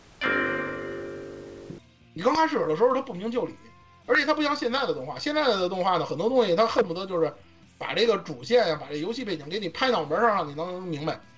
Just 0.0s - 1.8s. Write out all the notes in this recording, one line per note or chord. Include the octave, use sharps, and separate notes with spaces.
G1 A#3 C4 D4 D5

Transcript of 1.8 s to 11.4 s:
你刚开始的时候它不明就里，而且它不像现在的动画，现在的动画呢很多东西它恨不得就是把这个主线呀，把这游戏背景给你拍脑门上让你能明白。